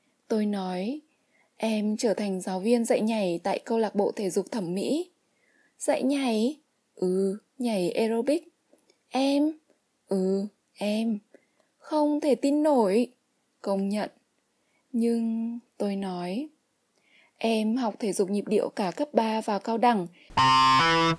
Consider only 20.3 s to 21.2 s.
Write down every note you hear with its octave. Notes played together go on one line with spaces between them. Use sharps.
C3
E3